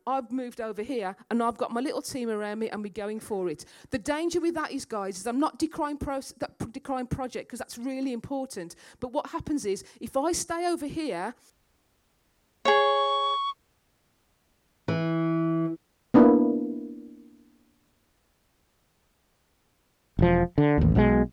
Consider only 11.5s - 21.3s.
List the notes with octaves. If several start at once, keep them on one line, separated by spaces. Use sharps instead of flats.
G#4 C#5 C#6
E3
A#3 B3 D4 E4
E1 F3
D3
A1 D#2
B1 B2 D#3 G#3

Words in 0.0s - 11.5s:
I've moved over here and I've got my little team around me and we're going for it. The danger with that is, guys, is I'm not decrying, pro- that decrying project because that's really important. But what happens is if I stay over here